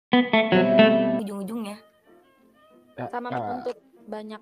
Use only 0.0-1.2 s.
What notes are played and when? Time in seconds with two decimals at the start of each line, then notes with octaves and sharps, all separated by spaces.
0.13 B3
0.33 A3
0.52 B2 F#3 G3 C4 E4
0.79 A3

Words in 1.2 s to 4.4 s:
ujung-ujungnya. Eh, Sama eh, menuntut banyak